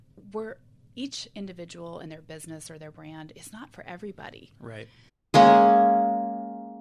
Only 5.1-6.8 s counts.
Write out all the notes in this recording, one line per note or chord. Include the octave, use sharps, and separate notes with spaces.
G#3 A#3 C#4